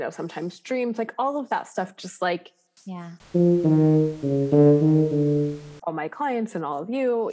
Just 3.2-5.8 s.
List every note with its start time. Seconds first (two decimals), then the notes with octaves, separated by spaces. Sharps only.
3.35 F3
3.64 D#3
4.23 C#3
4.52 D3
4.81 D#3
5.11 D3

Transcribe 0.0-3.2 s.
know sometimes dreams like all of that stuff just like yeah